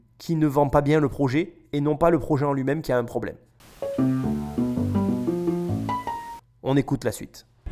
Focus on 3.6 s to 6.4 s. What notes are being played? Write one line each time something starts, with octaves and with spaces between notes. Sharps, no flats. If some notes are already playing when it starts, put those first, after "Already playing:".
C#5
C3
D2
B2
G1
G3
B2
F3
F3
A1
B5
A#5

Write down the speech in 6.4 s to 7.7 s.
On écoute la suite.